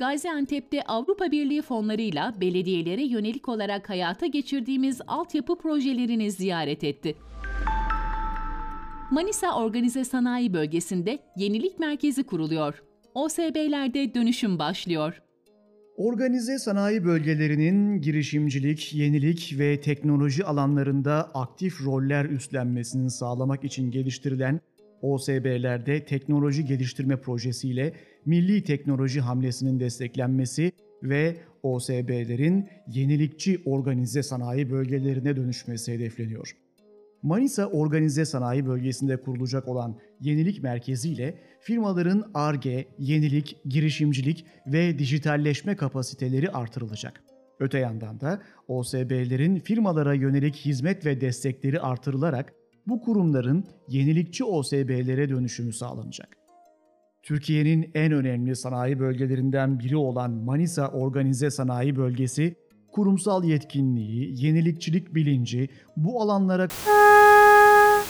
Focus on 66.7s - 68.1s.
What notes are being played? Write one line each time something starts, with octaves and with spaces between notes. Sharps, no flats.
G#4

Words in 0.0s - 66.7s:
Gaziantep'te Avrupa Birliği fonlarıyla belediyelere yönelik olarak hayata geçirdiğimiz altyapı projelerini ziyaret etti. Manisa Organize Sanayi Bölgesi'nde yenilik merkezi kuruluyor. OSB'lerde dönüşüm başlıyor. Organize sanayi bölgelerinin girişimcilik, yenilik ve teknoloji alanlarında aktif roller üstlenmesini sağlamak için geliştirilen OSB'lerde teknoloji geliştirme projesiyle milli teknoloji hamlesinin desteklenmesi ve OSB'lerin yenilikçi organize sanayi bölgelerine dönüşmesi hedefleniyor. Manisa Organize Sanayi Bölgesi'nde kurulacak olan Yenilik Merkezi ile firmaların ARGE, yenilik, girişimcilik ve dijitalleşme kapasiteleri artırılacak. Öte yandan da OSB'lerin firmalara yönelik hizmet ve destekleri artırılarak bu kurumların yenilikçi OSB'lere dönüşümü sağlanacak. Türkiye'nin en önemli sanayi bölgelerinden biri olan Manisa Organize Sanayi Bölgesi, kurumsal yetkinliği, yenilikçilik bilinci, bu alanlara